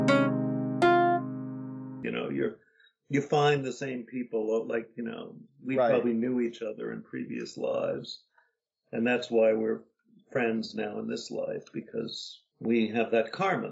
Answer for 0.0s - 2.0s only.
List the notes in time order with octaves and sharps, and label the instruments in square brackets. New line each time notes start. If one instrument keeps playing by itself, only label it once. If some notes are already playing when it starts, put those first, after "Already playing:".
Already playing: [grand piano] C3 D#3 G#3 C4 D#4
[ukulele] C#4
F4